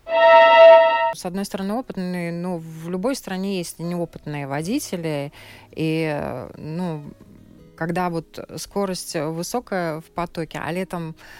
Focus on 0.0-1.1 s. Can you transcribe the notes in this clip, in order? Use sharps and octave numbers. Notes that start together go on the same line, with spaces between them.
E5 A#5